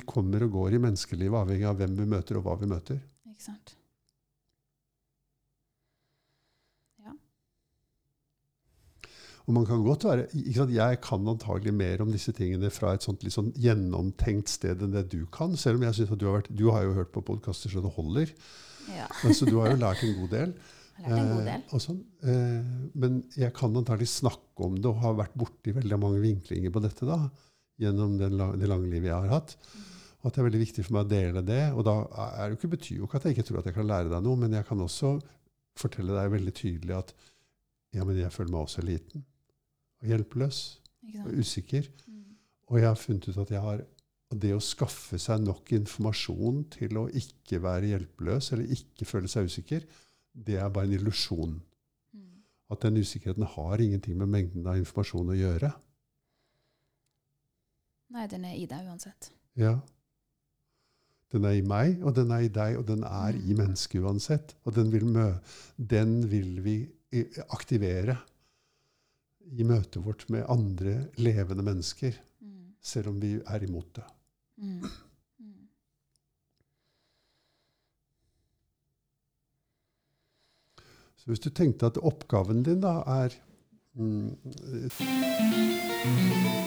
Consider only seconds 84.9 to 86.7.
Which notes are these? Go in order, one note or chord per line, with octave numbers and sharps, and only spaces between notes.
C4
E5
A3
F4
F5
A#4
B2
F#3
A4
E4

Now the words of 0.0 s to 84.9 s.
kommer og går i menneskelivet, avhengig av hvem vi møter, og hva vi møter. Ikke sant? Ja. Og man kan godt være, Jeg kan antagelig mer om disse tingene fra et sånt litt sånn gjennomtenkt sted enn det du kan. Selv om jeg synes at du har vært, du har jo hørt på podkaster så det holder. ja. Men så du har jo lært en god del. Jeg har lært en god del. Eh, og sånn. eh, men jeg kan antagelig snakke om det og har vært borti veldig mange vinklinger på dette da, gjennom det lange livet jeg har hatt. Og at det er veldig viktig for meg å dele det. Og da er det ikke, betyr jo ikke at jeg ikke tror at jeg kan lære deg noe, men jeg kan også fortelle deg veldig tydelig at ja, men jeg føler meg også liten. Og hjelpeløs. Og usikker. Mm. Og jeg har funnet ut at jeg har det å skaffe seg nok informasjon til å ikke være hjelpeløs eller ikke føle seg usikker, det er bare en illusjon. Mm. At den usikkerheten har ingenting med mengden av informasjon å gjøre. Nei, den er i deg uansett. Ja. Den er i meg, og den er i deg, og den er i mennesket uansett. Og den vil, den vil vi aktivere i møtet vårt med andre levende mennesker, Mm. selv om vi er imot det. Mm. Mm. Så hvis du tenkte at oppgaven din da er mm,